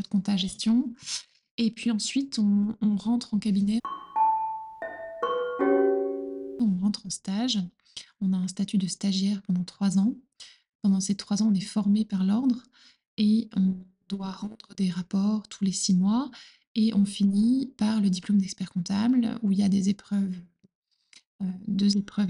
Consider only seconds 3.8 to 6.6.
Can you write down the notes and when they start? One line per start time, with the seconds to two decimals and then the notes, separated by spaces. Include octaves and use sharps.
3.85 C#6
4.16 A5
4.82 E5
5.22 B4 C#6
5.59 C#4 F#4 G4 C#5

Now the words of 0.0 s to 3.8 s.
de compta gestion. Et puis ensuite, on, rentre en cabinet,